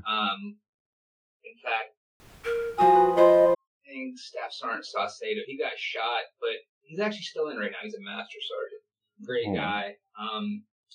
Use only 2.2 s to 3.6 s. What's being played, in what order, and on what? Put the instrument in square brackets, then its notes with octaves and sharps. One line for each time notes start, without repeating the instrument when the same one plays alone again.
[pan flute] A#4
[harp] F3 D#6 [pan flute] F#4 [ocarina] G#5
[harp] B4
[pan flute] F4 [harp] C5 B5 [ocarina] D#5